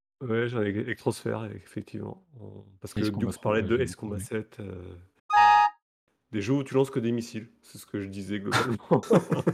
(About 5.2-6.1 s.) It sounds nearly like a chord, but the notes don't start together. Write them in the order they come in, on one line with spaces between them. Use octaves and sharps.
D#6 G#5 A#5